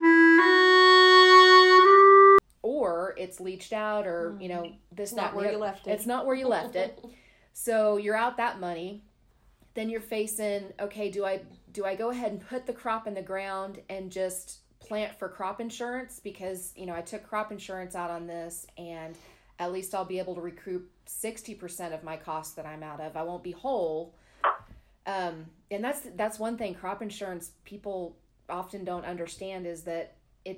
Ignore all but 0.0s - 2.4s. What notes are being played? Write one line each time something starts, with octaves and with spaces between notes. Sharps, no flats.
E4
F#4
F#4
G4